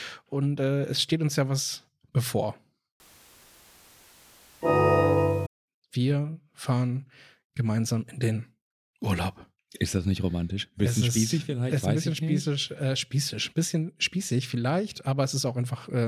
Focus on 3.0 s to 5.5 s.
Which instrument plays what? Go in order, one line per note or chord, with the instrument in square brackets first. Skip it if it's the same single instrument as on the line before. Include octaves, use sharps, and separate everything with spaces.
[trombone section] D2 [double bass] G2 D3 [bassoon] E3 [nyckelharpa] A#5 D#6